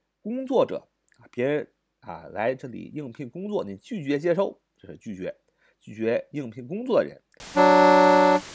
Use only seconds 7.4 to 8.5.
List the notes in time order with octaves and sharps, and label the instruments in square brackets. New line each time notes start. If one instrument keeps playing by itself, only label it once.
[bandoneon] F#3 D4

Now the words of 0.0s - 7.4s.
工作者啊，别人啊来这里应聘工作，你拒绝接收，这是拒绝拒绝应聘工作的人。